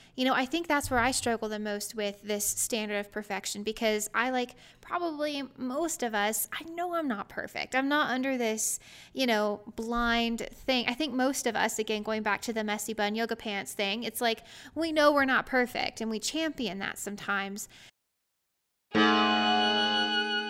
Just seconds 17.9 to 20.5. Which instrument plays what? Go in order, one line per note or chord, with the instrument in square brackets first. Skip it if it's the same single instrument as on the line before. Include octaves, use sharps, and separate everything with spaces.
[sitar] G#2 [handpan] A3 [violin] G#4 F#6